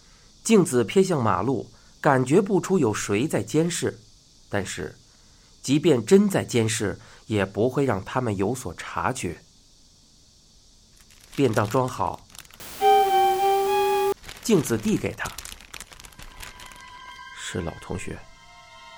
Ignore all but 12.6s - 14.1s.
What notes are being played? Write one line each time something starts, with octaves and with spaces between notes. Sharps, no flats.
G#4 G5
G4
F#4 G5
G4 G5
G#5